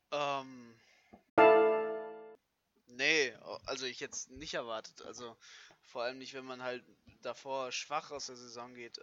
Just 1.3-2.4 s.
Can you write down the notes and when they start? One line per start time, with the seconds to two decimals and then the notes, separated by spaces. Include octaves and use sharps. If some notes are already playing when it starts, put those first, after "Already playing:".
1.38 E4 A4 D5 F5 A5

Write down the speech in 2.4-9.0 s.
nee, also ich jetzt nicht erwartet. Also vor allem nicht, wenn man halt davor schwach aus der Saison geht.